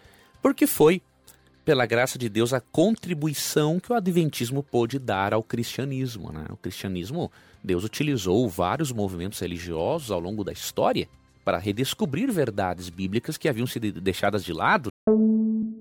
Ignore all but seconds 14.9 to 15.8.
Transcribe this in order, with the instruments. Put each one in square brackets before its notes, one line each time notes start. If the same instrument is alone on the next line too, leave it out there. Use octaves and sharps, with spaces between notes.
[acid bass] A3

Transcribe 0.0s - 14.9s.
porque foi pela graça de Deus, a contribuição que o Adventismo pôde dar ao cristianismo. Né? O cristianismo, Deus utilizou vários movimentos religiosos ao longo da história para redescobrir verdades bíblicas que haviam sido deixadas de lado.